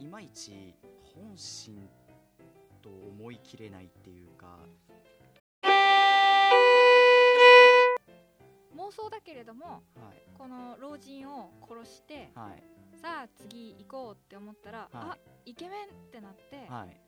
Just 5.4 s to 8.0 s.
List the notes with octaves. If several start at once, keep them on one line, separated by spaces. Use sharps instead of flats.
G4
B4
B4